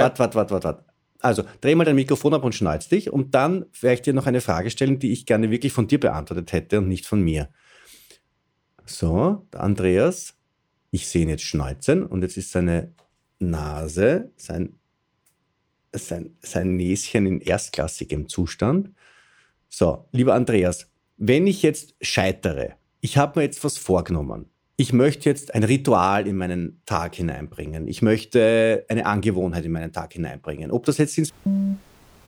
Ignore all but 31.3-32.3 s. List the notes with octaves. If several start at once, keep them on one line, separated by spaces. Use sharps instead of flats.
G3